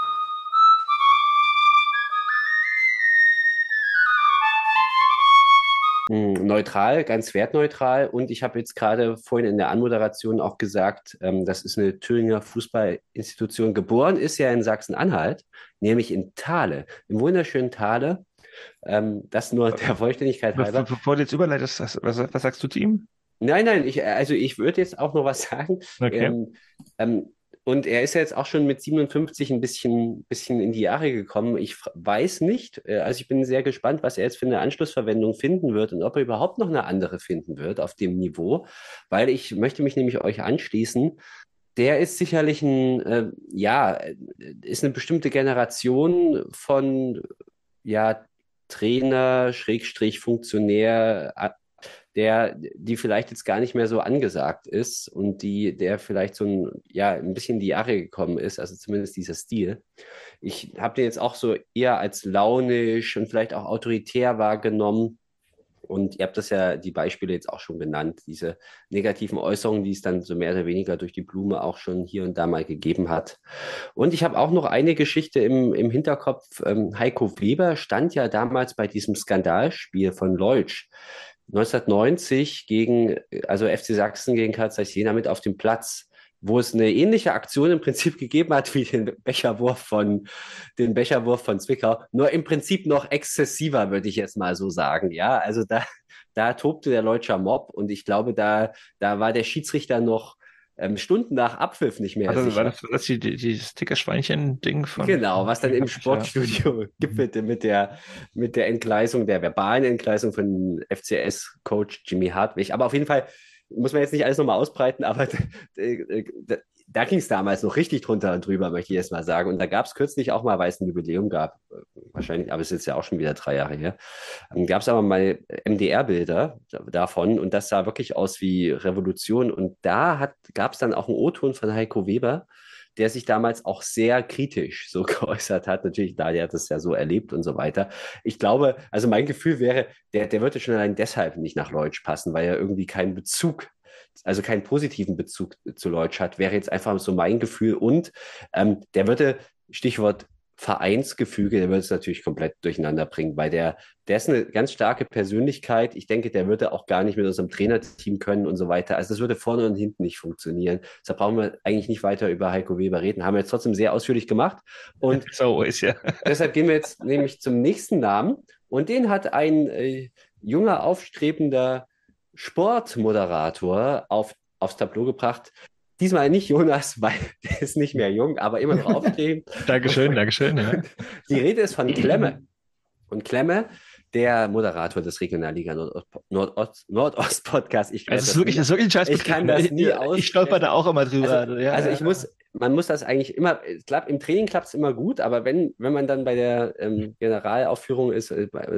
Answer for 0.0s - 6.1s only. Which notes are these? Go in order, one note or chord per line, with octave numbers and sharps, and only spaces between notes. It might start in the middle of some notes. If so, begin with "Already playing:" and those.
Already playing: D#6
E6
D6
C#6
D6
G#6
D#6
A6
A#6
C7
C7
B6
A#6
A6
G#6
F#6
D#6
D6
C#6
A5
A5
C6
C6
C#6
D6
C#6
D#6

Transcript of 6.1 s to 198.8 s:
neutral, ganz wertneutral. Und ich habe jetzt gerade vorhin in der Anmoderation auch gesagt, ähm, das ist eine Thüringer Fußballinstitution. Geboren ist ja in Sachsen-Anhalt, nämlich in Thale, im wunderschönen Thale. Ähm, das nur der Vollständigkeit halber. Bevor du jetzt überleitest, was, was sagst du zu ihm? Nein, nein, ich, also ich würde jetzt auch noch was sagen. Okay. Ähm, ähm, und er ist ja jetzt auch schon mit 57 ein bisschen, bisschen in die Jahre gekommen. Ich weiß nicht, äh, also ich bin sehr gespannt, was er jetzt für eine Anschlussverwendung finden wird und ob er überhaupt noch eine andere finden wird auf dem Niveau, weil ich möchte mich nämlich euch anschließen. Der ist sicherlich ein, äh, ja, ist eine bestimmte Generation von, ja, Trainer, Schrägstrich, Funktionär, der, die vielleicht jetzt gar nicht mehr so angesagt ist und die, der vielleicht so ein, ja, ein bisschen in die Jahre gekommen ist, also zumindest dieser Stil. Ich habe den jetzt auch so eher als launisch und vielleicht auch autoritär wahrgenommen. Und ihr habt das ja, die Beispiele jetzt auch schon genannt, diese negativen Äußerungen, die es dann so mehr oder weniger durch die Blume auch schon hier und da mal gegeben hat. Und ich habe auch noch eine Geschichte im, im Hinterkopf. Ähm, Heiko Weber stand ja damals bei diesem Skandalspiel von Leutsch 1990 gegen, also FC Sachsen gegen Karl Zeiss Jena mit auf dem Platz, wo es eine ähnliche Aktion im Prinzip gegeben hat wie den Becherwurf von, den Becherwurf von Zwickau, nur im Prinzip noch exzessiver, würde ich jetzt mal so sagen. Ja, also da, da tobte der Leutscher Mob und ich glaube, da, da war der Schiedsrichter noch ähm, Stunden nach Abpfiff nicht mehr. Also sicher. war das, das die, die, die Sticker-Schweinchen-Ding von. Genau, was dann im Sportstudio ja. gipfelte mit der, mit der Entgleisung, der verbalen Entgleisung von FCS-Coach Jimmy Hartwig. Aber auf jeden Fall muss man jetzt nicht alles nochmal ausbreiten, aber da ging es damals noch richtig drunter und drüber, möchte ich jetzt mal sagen. Und da gab es kürzlich auch mal, weil es ein Jubiläum gab, äh, wahrscheinlich, aber es ist jetzt ja auch schon wieder drei Jahre her, gab es aber mal MDR-Bilder davon und das sah wirklich aus wie Revolution. Und da gab es dann auch einen O-Ton von Heiko Weber, der sich damals auch sehr kritisch so geäußert hat. Natürlich, da der hat das ja so erlebt und so weiter. Ich glaube, also mein Gefühl wäre, der, der würde schon allein deshalb nicht nach Leutsch passen, weil er irgendwie keinen Bezug also keinen positiven Bezug zu Leutsch hat, wäre jetzt einfach so mein Gefühl. Und ähm, der würde, Stichwort Vereinsgefüge, der würde es natürlich komplett durcheinander bringen, weil der, der ist eine ganz starke Persönlichkeit. Ich denke, der würde auch gar nicht mit unserem Trainerteam können und so weiter. Also das würde vorne und hinten nicht funktionieren. Deshalb brauchen wir eigentlich nicht weiter über Heiko Weber reden. Haben wir jetzt trotzdem sehr ausführlich gemacht. Und so ist ja. deshalb gehen wir jetzt nämlich zum nächsten Namen. Und den hat ein äh, junger, aufstrebender Sportmoderator auf, aufs Tableau gebracht, Diesmal nicht Jonas, weil der ist nicht mehr jung, aber immer noch aufstrebend. Dankeschön, Dankeschön. Ja. Die Rede ist von Klemme. Und Klemme, der Moderator des Regionalliga Nordost, Nordost Podcast. Ich das, ist wirklich, das ist wirklich ein scheiß Ich kann das nie aus. Ich stolper da auch immer drüber. Also, ja, also ich ja. muss, man muss das eigentlich immer, klappt, im Training klappt es immer gut, aber wenn, wenn man dann bei der ähm, Generalaufführung ist, äh,